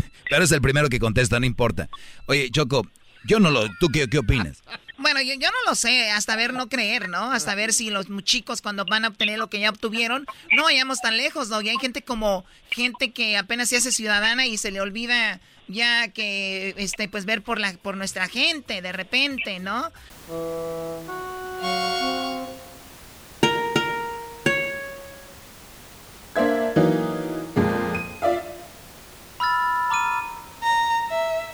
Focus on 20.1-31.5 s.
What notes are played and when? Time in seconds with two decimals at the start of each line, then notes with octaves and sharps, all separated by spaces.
20.29 E3
21.08 F#4
21.60 F#3 F5 C#6
22.00 C4
23.43 A#4
23.76 A#4
24.46 C#5
26.36 A#3 D4 C5 E5 G#6
26.76 E3 F#3 A#3 D#4
27.56 F2 A#2 G#3 A#3
27.95 D#7
28.22 F4 D5 E5 F5
29.40 B5 E6 F6 A6
29.90 A#5 D6 F6 D#7
30.63 A#5
31.10 E5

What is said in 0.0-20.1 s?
Pero es el primero que contesta, no importa. Oye, Choco, yo no lo... ¿Tú qué, qué opinas? Bueno, yo, yo no lo sé, hasta ver no creer, ¿no? Hasta ver si los chicos cuando van a obtener lo que ya obtuvieron, no vayamos tan lejos, ¿no? Y hay gente como gente que apenas se hace ciudadana y se le olvida ya que, este, pues ver por la, por nuestra gente de repente, ¿no?